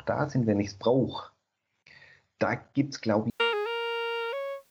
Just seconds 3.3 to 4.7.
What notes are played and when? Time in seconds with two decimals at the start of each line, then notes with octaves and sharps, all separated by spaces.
3.40 A#4
3.53 G#4
3.66 A#4
4.33 C#5